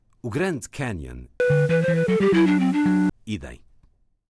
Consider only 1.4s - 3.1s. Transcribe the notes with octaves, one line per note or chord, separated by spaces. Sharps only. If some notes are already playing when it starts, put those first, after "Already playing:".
Already playing: B4
D3
E3 B4
C5
E3
B4
F#3 A4
G3 G4
F#3 E4
D4
C4
D4
F#3